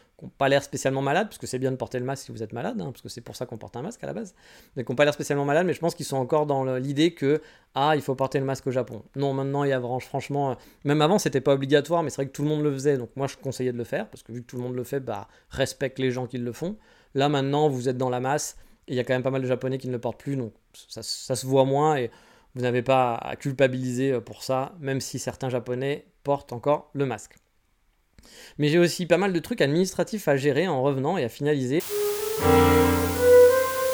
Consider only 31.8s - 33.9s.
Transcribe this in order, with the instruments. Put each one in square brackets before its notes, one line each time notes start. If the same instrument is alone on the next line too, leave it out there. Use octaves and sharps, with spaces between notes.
[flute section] G#4
A4
[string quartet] F2 D3 G3 C4 [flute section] A#4
[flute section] B4
C5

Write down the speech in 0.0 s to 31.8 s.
qui n'ont pas l'air spécialement malades, parce que c'est bien de porter le masque si vous êtes malade, hein, parce que c'est pour ça qu'on porte un masque à la base, mais qui n'ont pas l'air spécialement malades, mais je pense qu'ils sont encore dans l'idée que ah il faut porter le masque au Japon. Non, maintenant il y a franchement, euh, même avant c'était pas obligatoire, mais c'est vrai que tout le monde le faisait, donc moi je conseillais de le faire, parce que vu que tout le monde le fait, bah respecte les gens qui le font. Là maintenant vous êtes dans la masse, il y a quand même pas mal de Japonais qui ne le portent plus, donc ça, ça se voit moins et vous n'avez pas à culpabiliser euh, pour ça, même si certains Japonais portent encore le masque. Mais j'ai aussi pas mal de trucs administratifs à gérer en revenant et à finaliser.